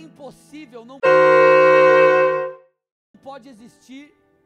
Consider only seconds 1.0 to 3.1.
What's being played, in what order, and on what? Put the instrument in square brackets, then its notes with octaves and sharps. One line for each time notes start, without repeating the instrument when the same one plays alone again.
[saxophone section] D#3 F#4 A#4 C5